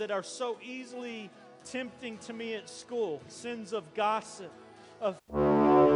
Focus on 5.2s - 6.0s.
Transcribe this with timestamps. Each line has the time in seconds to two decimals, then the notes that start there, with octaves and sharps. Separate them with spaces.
5.30 D2
5.60 D3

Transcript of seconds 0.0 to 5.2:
that are so easily tempting to me at school sins of gossip, of